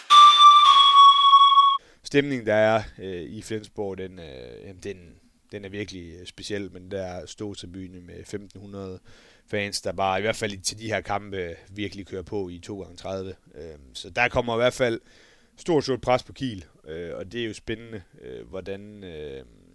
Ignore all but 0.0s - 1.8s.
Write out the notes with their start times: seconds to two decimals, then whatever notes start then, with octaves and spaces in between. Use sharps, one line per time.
0.11 D6
0.64 C#6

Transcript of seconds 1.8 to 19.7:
stemning, der er øh, i Flensborg, den, øh, den, den er virkelig øh, speciel, men der er til byen med 1500 fans, der bare i hvert fald til de her kampe virkelig kører på i 2x30. Øh, så der kommer i hvert fald stort, stort pres på Kiel, øh, og det er jo spændende, øh, hvordan, øh,